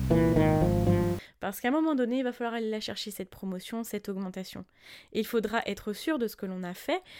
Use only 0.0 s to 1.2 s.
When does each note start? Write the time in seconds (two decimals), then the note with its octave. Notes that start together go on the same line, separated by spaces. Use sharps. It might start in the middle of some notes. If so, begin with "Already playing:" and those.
Already playing: C2
0.10 A#2 E3
0.35 G#1 D#3
0.61 G#1 F3
0.86 G2 F3